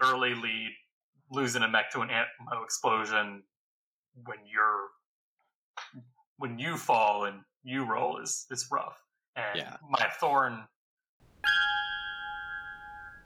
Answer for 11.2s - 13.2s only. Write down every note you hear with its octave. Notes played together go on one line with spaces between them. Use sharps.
G#5 F6 G6 G#6